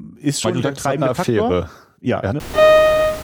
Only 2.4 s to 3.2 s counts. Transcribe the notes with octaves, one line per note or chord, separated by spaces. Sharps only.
D#5